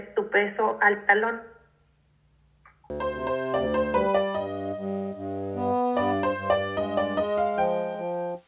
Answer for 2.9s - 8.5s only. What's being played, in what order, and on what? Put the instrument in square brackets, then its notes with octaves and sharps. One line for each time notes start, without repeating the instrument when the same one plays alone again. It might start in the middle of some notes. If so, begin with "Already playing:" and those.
Already playing: [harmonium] D2
[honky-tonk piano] C5
[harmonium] C3
[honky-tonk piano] C5
[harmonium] D2 [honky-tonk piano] D5
[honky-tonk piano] C5
[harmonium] G3 [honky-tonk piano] B4
[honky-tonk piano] D5
[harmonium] G2 [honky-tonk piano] D#5
[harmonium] G2
G2
B3
[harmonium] G2 [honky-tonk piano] D5
[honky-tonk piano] C5
[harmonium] G2
[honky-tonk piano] D5
[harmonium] G#3 [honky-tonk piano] D#5
[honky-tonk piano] D5
[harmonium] G#3 [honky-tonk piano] D#5
[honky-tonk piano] F5
[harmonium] F3 [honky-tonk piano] G5
[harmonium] F3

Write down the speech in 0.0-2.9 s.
tu peso al talón.